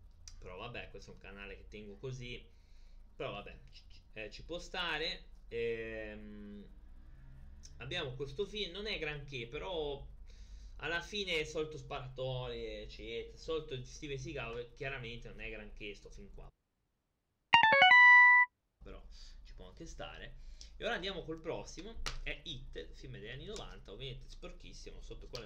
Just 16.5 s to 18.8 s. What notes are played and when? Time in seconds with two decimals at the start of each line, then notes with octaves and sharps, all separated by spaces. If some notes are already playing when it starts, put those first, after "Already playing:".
17.54 A#5
17.63 A5
17.72 C#5
17.82 F#5
17.91 B5